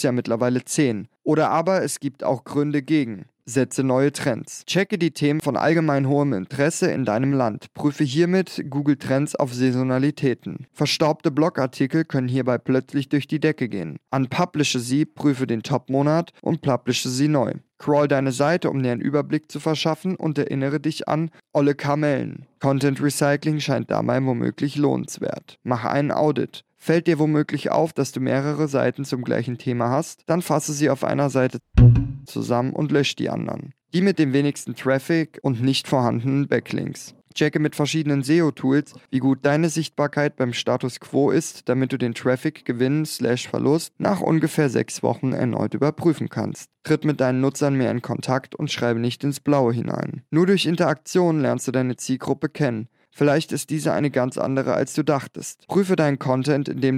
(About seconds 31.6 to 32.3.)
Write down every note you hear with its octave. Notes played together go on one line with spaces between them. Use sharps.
B2
C#3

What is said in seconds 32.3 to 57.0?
zusammen und lösche die anderen. Die mit dem wenigsten Traffic und nicht vorhandenen Backlinks. Checke mit verschiedenen SEO-Tools, wie gut deine Sichtbarkeit beim Status Quo ist, damit du den Traffic-Gewinn slash Verlust nach ungefähr sechs Wochen erneut überprüfen kannst. Tritt mit deinen Nutzern mehr in Kontakt und schreibe nicht ins Blaue hinein. Nur durch Interaktion lernst du deine Zielgruppe kennen. Vielleicht ist diese eine ganz andere, als du dachtest. Prüfe deinen Content, indem